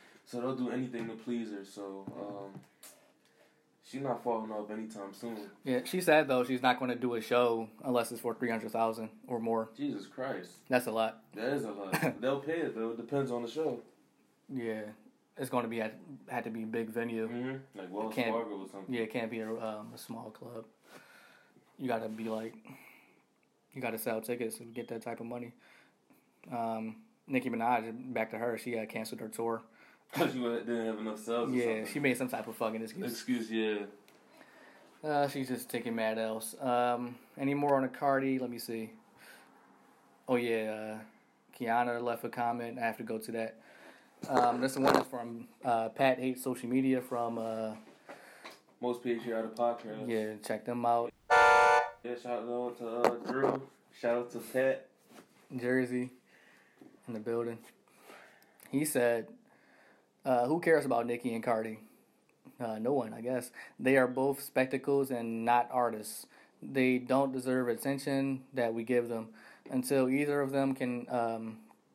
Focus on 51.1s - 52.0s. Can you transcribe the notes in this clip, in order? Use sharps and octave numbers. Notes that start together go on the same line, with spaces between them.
A#4 B4 D5 F5 F#5 A5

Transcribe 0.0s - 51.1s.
So they'll do anything to please her, so um she's not falling off anytime soon. yeah, she said though she's not going to do a show unless it's for three hundred thousand or more. Jesus Christ. That's a lot. That is a lot. They'll pay it though, it depends on the show. Yeah, it's going to be had, had to be big venue. Mm-hmm. Like Wells Fargo or something. Yeah, it can't be a, um, a small club. You got to be like, you got to sell tickets to get that type of money. Um, Nicki Minaj, back to her, she uh, canceled her tour. Because you didn't have enough sales Yeah, something. she made some type of fucking excuse. Excuse, yeah. Uh, she's just taking mad else. Um, any more on the Cardi? Let me see. Oh yeah, uh, Kiana left a comment. I have to go to that. Um, this one is from uh, Pat hates social media from uh, Most patriotic podcast. yeah. Check them out.